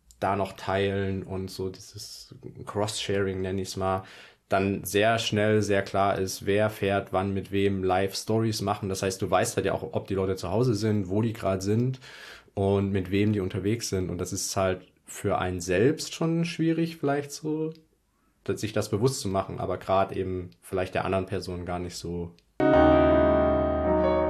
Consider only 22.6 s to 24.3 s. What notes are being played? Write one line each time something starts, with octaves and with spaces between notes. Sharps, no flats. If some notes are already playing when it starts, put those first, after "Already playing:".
Already playing: C#3 D#4 F#4
D#2 D#4
E4
G#3 E4
D#2
F#3 D#4
C#5